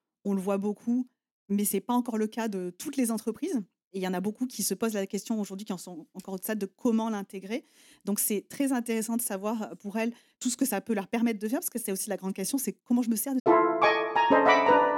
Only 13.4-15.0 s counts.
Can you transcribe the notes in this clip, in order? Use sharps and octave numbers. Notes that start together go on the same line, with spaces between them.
E4 F4 A4 E5
A4 D#5 G#5 C#6 D6
G#5 A#5
C#4 D4 A4 C5 D#5
D#5 E5 F#5 B5 D6
D4 B4 A#5